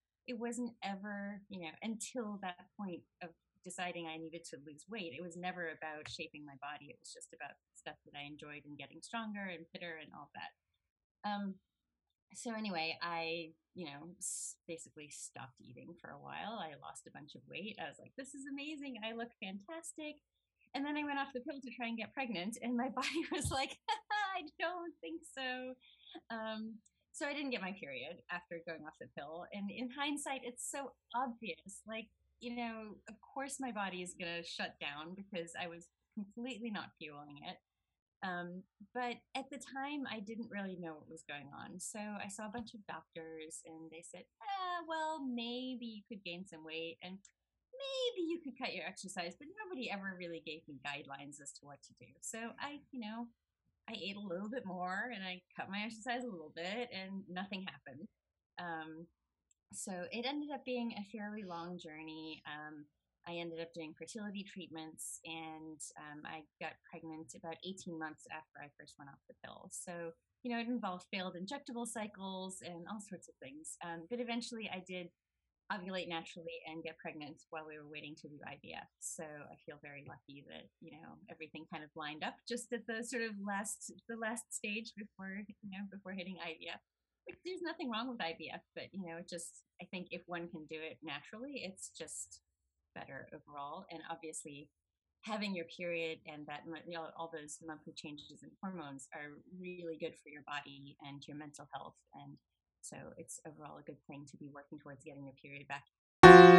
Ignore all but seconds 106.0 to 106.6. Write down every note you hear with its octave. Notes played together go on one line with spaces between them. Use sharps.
F3 F#4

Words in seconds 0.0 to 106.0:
it wasn't ever, you know, until that point of deciding I needed to lose weight. It was never about shaping my body. It was just about stuff that I enjoyed and getting stronger and fitter and all that. Um, so anyway, I, you know, basically stopped eating for a while. I lost a bunch of weight. I was like, this is amazing. I look fantastic. And then I went off the pill to try and get pregnant, and my body was like, I don't think so. Um, so I didn't get my period after going off the pill. And in hindsight, it's so obvious. Like, you know, of course my body is going to shut down because I was completely not fueling it. Um, but at the time, I didn't really know what was going on. So I saw a bunch of doctors and they said, ah, well, maybe you could gain some weight and maybe you could cut your exercise, but nobody ever really gave me guidelines as to what to do. So I, you know, I ate a little bit more and I cut my exercise a little bit and nothing happened. Um, so it ended up being a fairly long journey. Um, I ended up doing fertility treatments and um, I got pregnant about 18 months after I first went off the pill. So, you know, it involved failed injectable cycles and all sorts of things. Um, but eventually I did ovulate naturally and get pregnant while we were waiting to do IVF. So I feel very lucky that you know everything kind of lined up just at the sort of last the last stage before you know before hitting IVF. there's nothing wrong with IVF, but you know, just I think if one can do it naturally, it's just better overall. And obviously, having your period and that you know, all those monthly changes in hormones are really good for your body and your mental health and so it's overall a good thing to be working towards getting your period back,